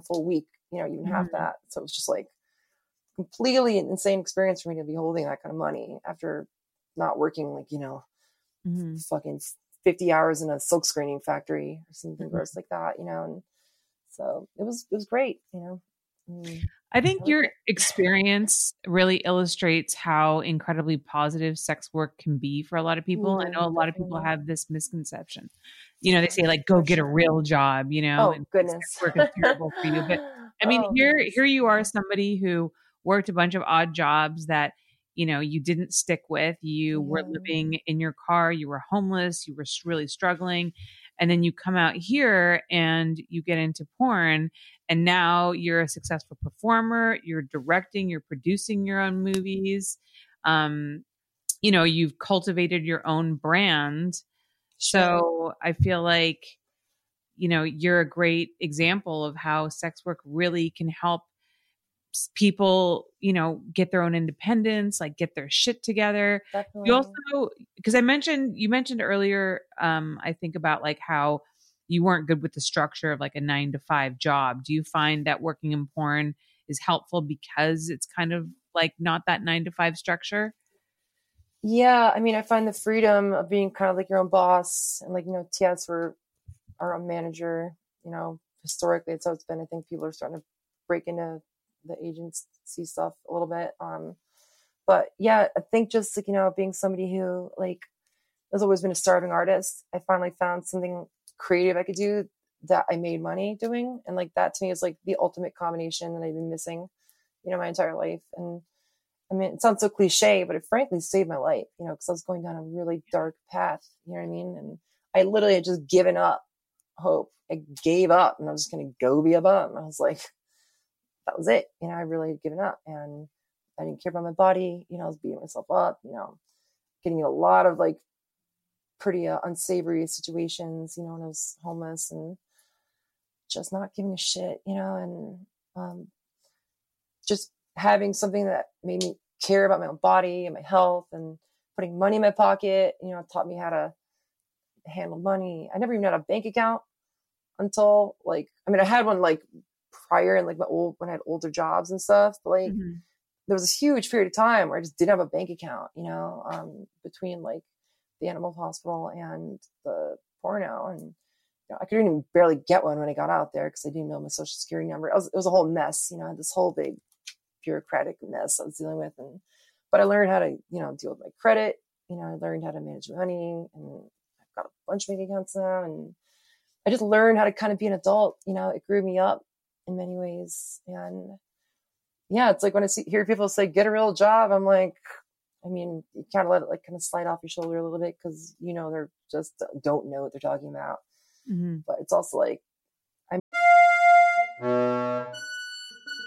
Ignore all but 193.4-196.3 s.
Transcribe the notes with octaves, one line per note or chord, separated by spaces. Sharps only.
F5
B2
F#6
F#6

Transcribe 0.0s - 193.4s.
a full week, you know, even half Mhm. that. So it was just like completely insane experience for me to be holding that kind of money after not working like, you know, Mhm. fucking 50 hours in a silk screening factory or something Mhm. gross like that, you know, and so it was, it was great, you know. I think your experience really illustrates how incredibly positive sex work can be for a lot of people. I Mhm, know a lot of people have this misconception. You know, they say like, "Go get a real job," you know, Oh, and goodness. work is terrible for you. But I mean, Oh, here goodness. here you are, somebody who worked a bunch of odd jobs that you know you didn't stick with. You were living in your car. You were homeless. You were really struggling, and then you come out here and you get into porn, and now you're a successful performer. You're directing. You're producing your own movies. Um, you know, you've cultivated your own brand. So I feel like, you know, you're a great example of how sex work really can help people, you know, get their own independence, like get their shit together. Definitely. You also, because I mentioned, you mentioned earlier, um, I think about like how you weren't good with the structure of like a nine to five job. Do you find that working in porn is helpful because it's kind of like not that nine to five structure? Yeah, I mean, I find the freedom of being kind of like your own boss, and like you know, TS were our own manager. You know, historically, it's it's been. I think people are starting to break into the agency stuff a little bit. Um, but yeah, I think just like you know, being somebody who like has always been a starving artist, I finally found something creative I could do that I made money doing, and like that to me is like the ultimate combination that I've been missing, you know, my entire life. And I mean, it sounds so cliche, but it frankly saved my life, you know, because I was going down a really dark path. You know what I mean? And I literally had just given up hope. I gave up, and I was just going to go be a bum. I was like, that was it. You know, I really had given up, and I didn't care about my body. You know, I was beating myself up. You know, getting in a lot of like pretty uh, unsavory situations. You know, when I was homeless and just not giving a shit. You know, and um, just having something that made me care about my own body and my health and putting money in my pocket, you know, taught me how to handle money. I never even had a bank account until like, I mean, I had one like prior and like my old, when I had older jobs and stuff, but like Mhm. there was this huge period of time where I just didn't have a bank account, you know, um, between like the animal hospital and the porno. And you know, I couldn't even barely get one when I got out there because I didn't know my social security number. It was, it was a whole mess, you know, this whole big bureaucratic mess I was dealing with. And, but I learned how to, you know, deal with my credit. You know, I learned how to manage money and I've got a bunch of bank accounts now. And I just learned how to kind of be an adult. You know, it grew me up in many ways. And yeah, it's like when I see, hear people say, get a real job, I'm like, I mean, you kind of let it like kind of slide off your shoulder a little bit because, you know, they're just don't know what they're talking about. Mhm. But it's also like, I've